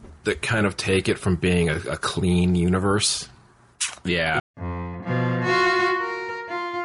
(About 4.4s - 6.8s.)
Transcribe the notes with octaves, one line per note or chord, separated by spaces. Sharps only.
F2
B2 F3
F4 F#4
A#4
F4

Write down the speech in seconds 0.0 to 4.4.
that kind of take it from being a, a clean universe, yeah.